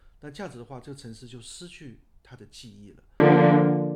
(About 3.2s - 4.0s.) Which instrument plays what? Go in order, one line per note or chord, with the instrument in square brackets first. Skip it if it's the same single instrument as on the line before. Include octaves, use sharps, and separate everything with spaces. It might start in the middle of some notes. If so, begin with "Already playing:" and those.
Already playing: [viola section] D3 F3 A#3